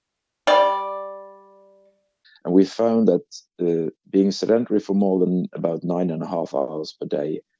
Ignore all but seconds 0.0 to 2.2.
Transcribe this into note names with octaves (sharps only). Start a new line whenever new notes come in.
G3 D5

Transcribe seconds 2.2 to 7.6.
And we found that uh, being sedentary for more than about nine and a half hours per day